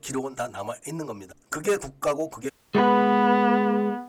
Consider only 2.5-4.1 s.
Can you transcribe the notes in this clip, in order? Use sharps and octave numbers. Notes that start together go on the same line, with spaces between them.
G#3 B3 B4